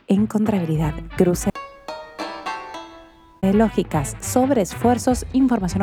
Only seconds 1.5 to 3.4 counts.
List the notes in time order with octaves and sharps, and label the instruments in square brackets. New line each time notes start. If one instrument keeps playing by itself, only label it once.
[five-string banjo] C#5
A#4 D#5
D#3 G3 C#4 E4 D5
F#4 G4 A4 C5
E4